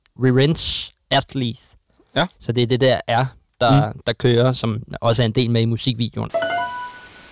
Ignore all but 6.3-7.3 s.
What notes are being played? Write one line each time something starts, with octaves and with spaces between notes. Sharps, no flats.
E5
F#6
F5
B5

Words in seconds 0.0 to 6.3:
Revenge Athlete. Ja. Så det er det der er, der, mm. der kører, som også er en del med i musikvideoen.